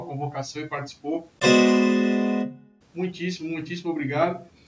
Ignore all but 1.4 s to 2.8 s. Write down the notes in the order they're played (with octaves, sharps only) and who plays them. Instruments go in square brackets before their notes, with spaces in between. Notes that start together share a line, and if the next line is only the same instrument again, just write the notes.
[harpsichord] G#3 B3 F#4 B4 C5 D5